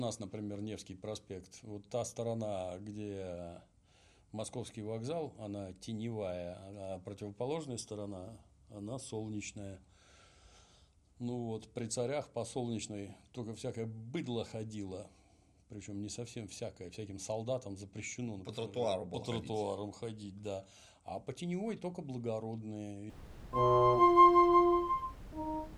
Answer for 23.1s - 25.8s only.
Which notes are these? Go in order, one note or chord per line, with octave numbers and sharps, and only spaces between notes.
B2 C6
F4
D#4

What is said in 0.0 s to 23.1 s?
нас, например, Невский проспект. Вот та сторона, где Московский вокзал, она теневая, а противоположная сторона, она солнечная. Ну вот, при царях по солнечной только всякое быдло ходило. Причем не совсем всякое, всяким солдатам запрещено. По например, тротуару По было ходить. тротуарам ходить, да. А по теневой только благородные.